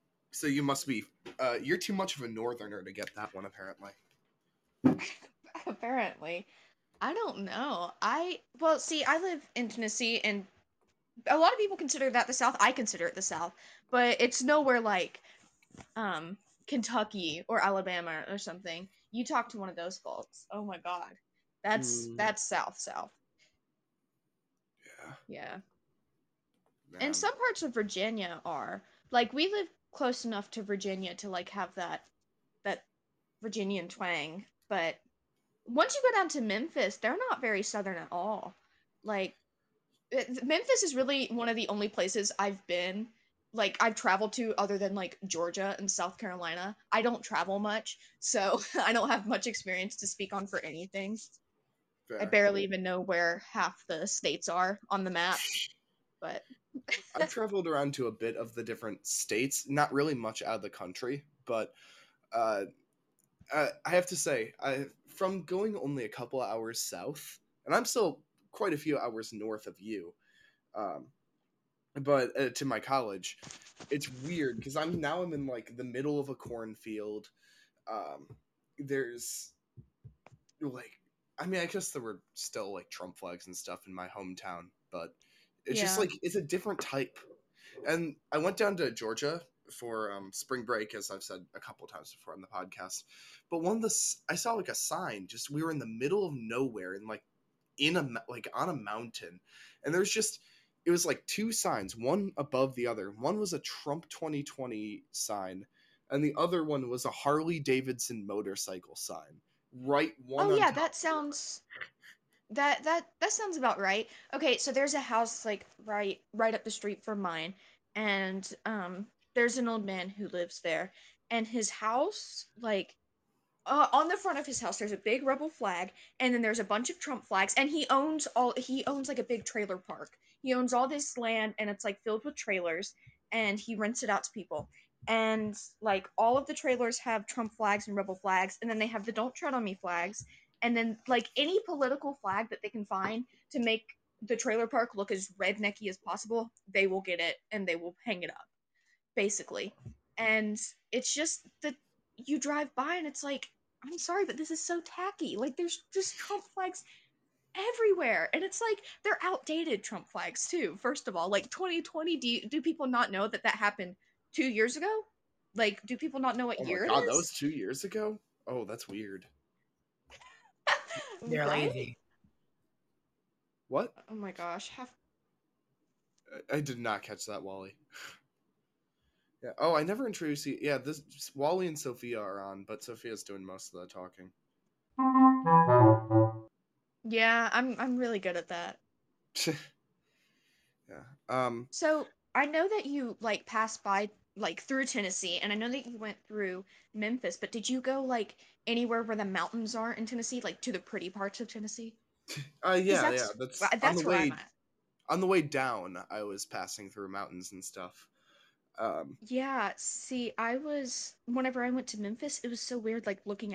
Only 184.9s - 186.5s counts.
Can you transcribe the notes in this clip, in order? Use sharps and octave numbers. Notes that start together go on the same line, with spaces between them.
C4
C4
E3
B2
A2
A2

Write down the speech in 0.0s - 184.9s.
so you must be, uh, you're too much of a northerner to get that one, apparently. Apparently. I don't know. I well, see, I live in Tennessee and a lot of people consider that the South. I consider it the South, but it's nowhere like um Kentucky or Alabama or something. You talk to one of those folks. Oh my god. That's Hmm. that's South South. Yeah. Yeah. man. And some parts of Virginia are like we live close enough to Virginia to like have that that Virginian twang, but once you go down to Memphis, they're not very southern at all. Like it, Memphis is really one of the only places I've been like I've traveled to other than like Georgia and South Carolina. I don't travel much, so I don't have much experience to speak on for anything. I barely even know where half the states are on the map. But I've traveled around to a bit of the different states, not really much out of the country, but uh, uh, I have to say, I from going only a couple of hours south, and I'm still quite a few hours north of you, um, but uh, to my college, it's weird because I'm now I'm in like the middle of a cornfield. Um, there's like, I mean, I guess there were still like Trump flags and stuff in my hometown, but it's just like it's a different type. And I went down to Georgia for um, spring break, as I've said a couple times before on the podcast. But one of the I saw like a sign. Just we were in the middle of nowhere and like in a like on a mountain, and there's just it was like two signs, one above the other. One was a Trump 2020 sign, and the other one was a Harley Davidson motorcycle sign. Right one. Oh on yeah, that sounds that that that sounds about right. Okay, so there's a house like right right up the street from mine, and um there's an old man who lives there, and his house like uh, on the front of his house there's a big rebel flag, and then there's a bunch of Trump flags, and he owns all he owns like a big trailer park. He owns all this land, and it's like filled with trailers, and he rents it out to people. And like all of the trailers have Trump flags and rebel flags, and then they have the "Don't Tread on Me" flags, and then like any political flag that they can find to make the trailer park look as rednecky as possible, they will get it and they will hang it up, basically. And it's just that you drive by and it's like I'm sorry, but this is so tacky. Like, there's just Trump flags everywhere, and it's like they're outdated Trump flags too. First of all, like 2020, do you, do people not know that that happened two years ago? Like, do people not know what Oh my year god, it that is? was two years ago. Oh, that's weird. They're Right? lazy. What? Oh my gosh, have I- I did not catch that, Wally. Yeah. Oh, I never introduced you. Yeah, this Wally and Sophia are on, but Sophia's doing most of the talking.